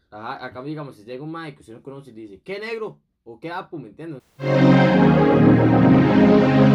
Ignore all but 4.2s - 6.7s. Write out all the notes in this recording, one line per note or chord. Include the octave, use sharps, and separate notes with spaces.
C#3 F#3 C4 D#4 C5
D#2 D#3 A#3 C#4 G#4
A#2 F#3 C4 D#4
F2 C#3 G#3 C4 D#4
C#3 G#3 C4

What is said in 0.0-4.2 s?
Ajá, acá digamos, si llega un mae que usted no conoce y dice, ¿qué negro? O qué apu, ¿me entiendes?